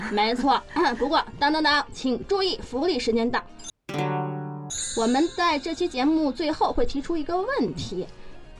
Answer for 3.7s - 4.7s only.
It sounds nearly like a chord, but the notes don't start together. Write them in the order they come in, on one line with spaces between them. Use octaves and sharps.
G3 D3 F#3